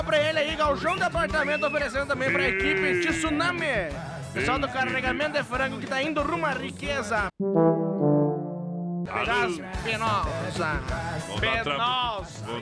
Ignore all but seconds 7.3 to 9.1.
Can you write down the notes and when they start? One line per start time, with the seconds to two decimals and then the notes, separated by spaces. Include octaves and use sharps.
7.40 G3
7.55 E3 A3
7.69 G3
7.99 D3 F3